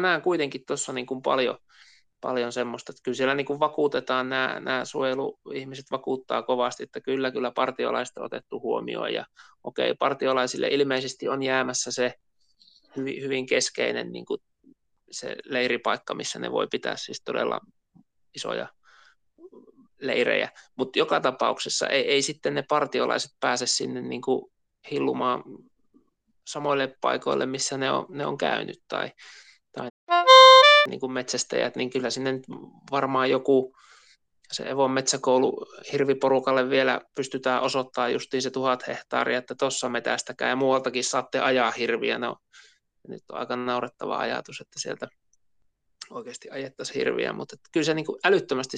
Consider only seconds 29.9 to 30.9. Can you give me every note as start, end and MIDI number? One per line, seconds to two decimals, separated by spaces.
30.11 30.20 65
30.26 30.61 72
30.63 30.81 74